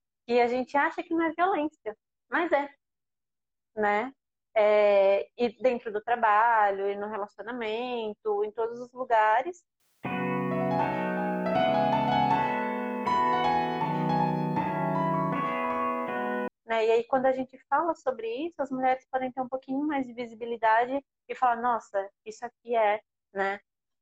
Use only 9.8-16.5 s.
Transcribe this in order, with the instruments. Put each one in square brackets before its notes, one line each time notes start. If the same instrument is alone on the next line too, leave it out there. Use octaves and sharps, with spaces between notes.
[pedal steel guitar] C#3 F#3 B3 F#4 B4
[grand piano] E5
F#5
G#5
[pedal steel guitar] F#3 B3 D#4 A4 C#5 [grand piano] A5
[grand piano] G#5
E5
[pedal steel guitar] C#3 E3 G#3 B3 [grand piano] F#5
[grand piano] G#5
A5
F#5
G#5
[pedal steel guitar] G#3 B3 F#4 A4 C#5 [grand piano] A5
[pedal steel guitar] E3 B3 F#4 A4 [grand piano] B5
[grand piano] F#5
G#5
[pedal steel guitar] D#3 F#3 B3 [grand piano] A5
[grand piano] G#5
A5
[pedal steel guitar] D#3 F#3 C#4 E4 [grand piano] A5
[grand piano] G#5
B5
C#6
[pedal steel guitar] B3 E4 G#4 C#5 [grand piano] C#6
[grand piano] B5
C#6
[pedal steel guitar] G#3 B3 F#4 B4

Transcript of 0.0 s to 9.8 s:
que a gente acha que não é violência, mas é, né? É, e dentro do trabalho, e no relacionamento, em todos os lugares,